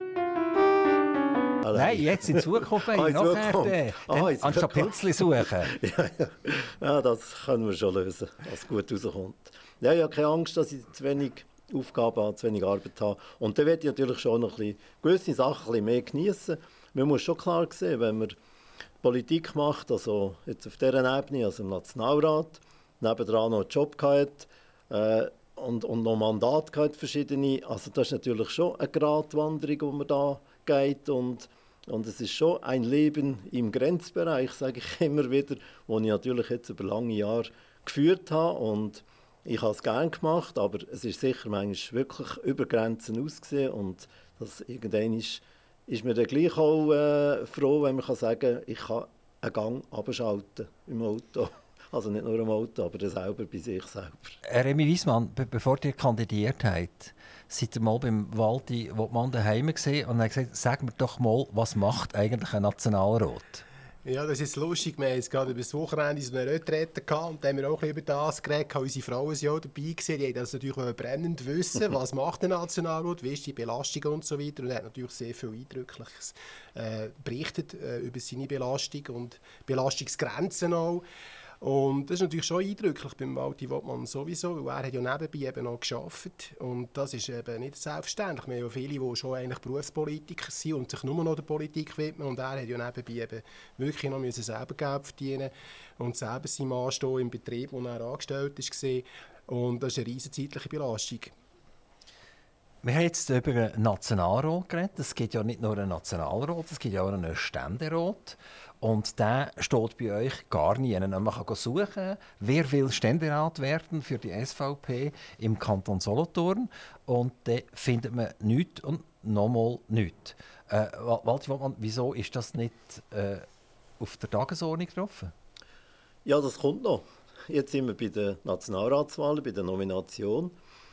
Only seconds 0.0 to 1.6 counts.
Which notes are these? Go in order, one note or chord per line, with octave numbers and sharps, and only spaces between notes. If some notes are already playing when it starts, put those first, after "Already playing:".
Already playing: F#4
F4
E4
D#4 G4
D4
C#4
B3